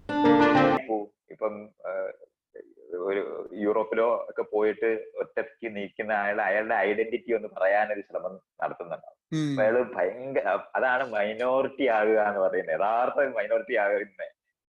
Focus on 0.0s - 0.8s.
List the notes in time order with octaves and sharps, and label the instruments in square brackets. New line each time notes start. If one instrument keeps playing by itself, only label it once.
[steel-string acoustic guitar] D4
[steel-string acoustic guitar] D3 [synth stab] A#3
[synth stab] D4 [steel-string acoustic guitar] F4
[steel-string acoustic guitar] D3 [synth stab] C4